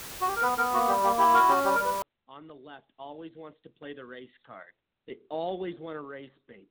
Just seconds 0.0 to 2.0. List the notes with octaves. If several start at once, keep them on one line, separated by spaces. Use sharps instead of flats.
F#4
G4
A#4
B3 B4
B3 A#4
A#3 F#4
G3 G4
A#3 G4
E4 G4
F#4 A#4
C#4 G4
G3 G4
A#4
G3
B4